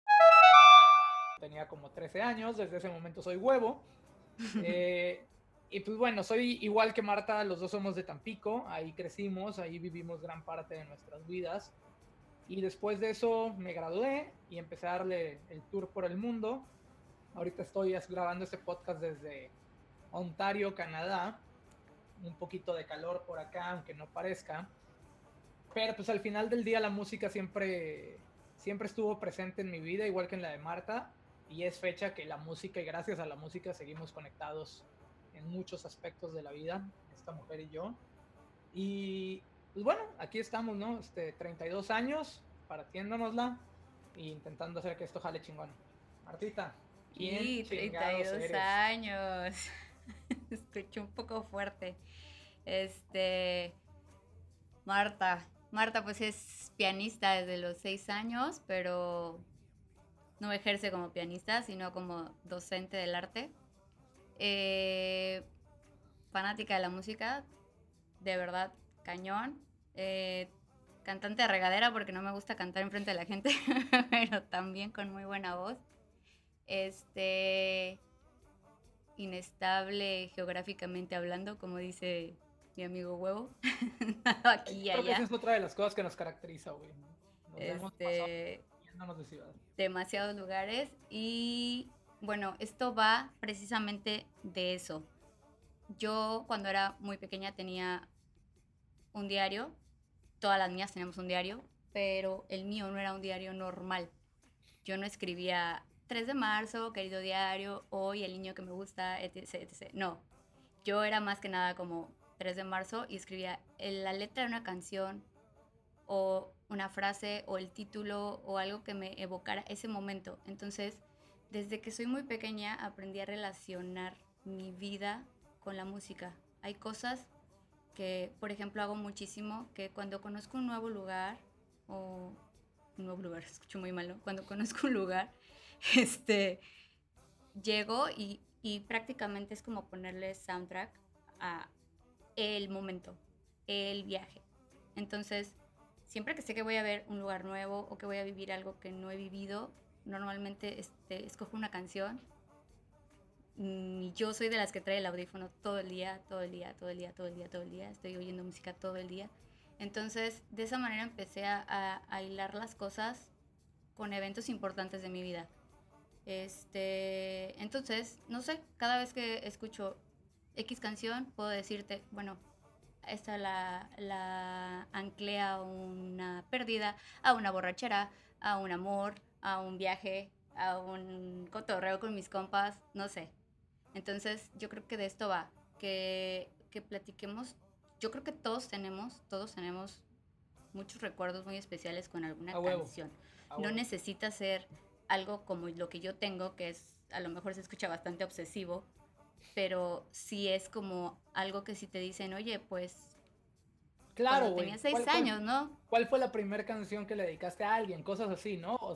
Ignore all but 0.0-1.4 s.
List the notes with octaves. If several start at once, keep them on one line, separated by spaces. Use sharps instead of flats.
G#5
E5
E6
F#5
D6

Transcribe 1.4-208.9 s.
tenía como 13 años, desde ese momento soy huevo. Eh, y pues bueno, soy igual que Marta, los dos somos de Tampico, ahí crecimos, ahí vivimos gran parte de nuestras vidas. Y después de eso me gradué y empecé a darle el tour por el mundo. Ahorita estoy grabando este podcast desde Ontario, Canadá. Un poquito de calor por acá, aunque no parezca. Pero pues al final del día la música siempre, siempre estuvo presente en mi vida, igual que en la de Marta. Y es fecha que la música y gracias a la música seguimos conectados en muchos aspectos de la vida, esta mujer y yo. Y pues bueno, aquí estamos, ¿no? Este, 32 años, partiéndonosla e intentando hacer que esto jale chingón. Martita, ¿quién sí, 32 años. Escuché un poco fuerte. Este. Marta. Marta, pues es pianista desde los seis años, pero no ejerce como pianista, sino como docente del arte. Eh, fanática de la música, de verdad, cañón. Eh, cantante de regadera porque no me gusta cantar enfrente de la gente, pero también con muy buena voz. Este inestable geográficamente hablando, como dice mi amigo Huevo. Aquí y allá. Esa es otra de las cosas que nos caracteriza, güey. este, demasiados lugares y bueno, esto va precisamente de eso. Yo cuando era muy pequeña tenía un diario, todas las mías tenemos un diario, pero el mío no era un diario normal. Yo no escribía 3 de marzo, querido diario, hoy el niño que me gusta, etc, No, yo era más que nada como 3 de marzo y escribía la letra de una canción o una frase o el título o algo que me evocara ese momento. Entonces, desde que soy muy pequeña aprendí a relacionar mi vida con la música. Hay cosas que, por ejemplo, hago muchísimo, que cuando conozco un nuevo lugar o un nuevo lugar, escucho muy malo, cuando conozco un lugar, este, llego y, y prácticamente es como ponerle soundtrack a el momento, el viaje. Entonces, siempre que sé que voy a ver un lugar nuevo o que voy a vivir algo que no he vivido, normalmente este, escojo una canción. Y yo soy de las que trae el audífono todo el día, todo el día, todo el día, todo el día, todo el día. Estoy oyendo música todo el día. Entonces, de esa manera empecé a, a hilar las cosas con eventos importantes de mi vida. Este, entonces, no sé, cada vez que escucho X canción, puedo decirte, bueno, esta la, la anclea a una pérdida, a una borrachera, a un amor, a un viaje, a un cotorreo con mis compas, no sé. Entonces, yo creo que de esto va, que, que platiquemos. Yo creo que todos tenemos, todos tenemos muchos recuerdos muy especiales con alguna canción. no necesita ser algo como lo que yo tengo, que es, a lo mejor se escucha bastante obsesivo, pero sí es como algo que si te dicen, oye, pues... Claro, Tenía seis años, ¿no? ¿Cuál fue la primera canción que le dedicaste a alguien? Cosas así, ¿no? O